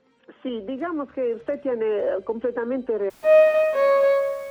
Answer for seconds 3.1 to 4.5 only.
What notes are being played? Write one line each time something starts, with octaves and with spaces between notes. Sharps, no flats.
D#5
C#5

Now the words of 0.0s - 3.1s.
Sí, digamos que usted tiene eh, completamente